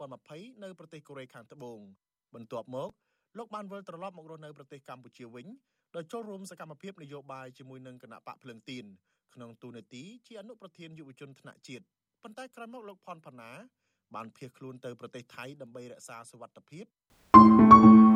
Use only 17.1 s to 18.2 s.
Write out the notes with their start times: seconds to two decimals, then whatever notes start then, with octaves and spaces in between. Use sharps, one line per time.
17.34 A2 C6
17.59 A3
17.71 C#6
17.83 A2